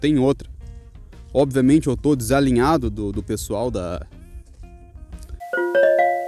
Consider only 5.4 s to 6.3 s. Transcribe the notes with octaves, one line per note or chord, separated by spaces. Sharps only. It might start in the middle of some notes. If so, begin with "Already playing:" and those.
Already playing: F5
F4 C5
C#5
D#5
F5